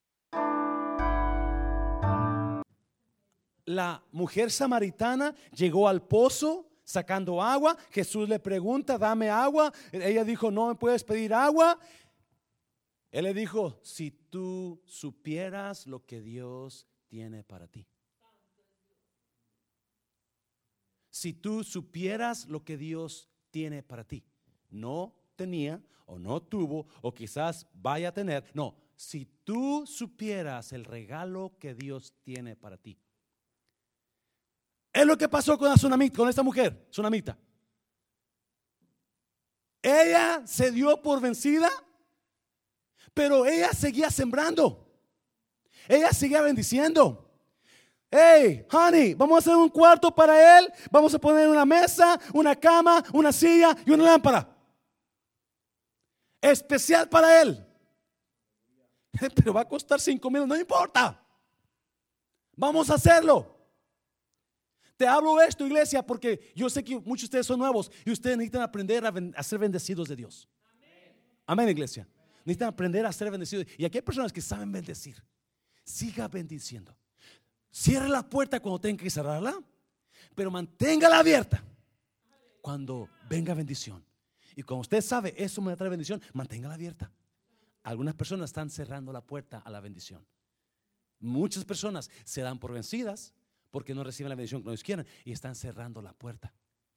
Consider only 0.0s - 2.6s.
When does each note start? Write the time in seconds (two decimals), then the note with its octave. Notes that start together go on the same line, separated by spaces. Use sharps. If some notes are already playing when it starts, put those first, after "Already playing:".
0.33 E3 A3 D4
0.99 G1 E4 F#5 G5
2.02 G2 G3 A3 D4
2.19 A2